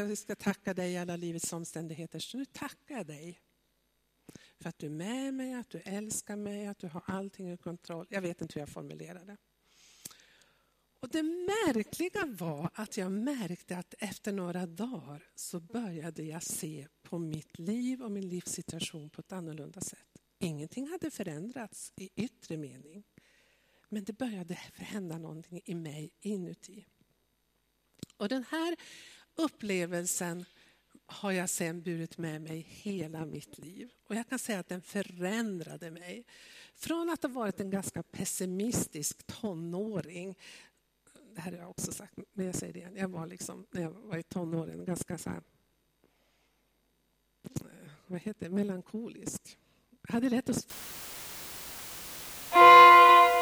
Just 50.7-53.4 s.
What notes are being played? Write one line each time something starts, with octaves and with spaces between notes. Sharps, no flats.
F4 B4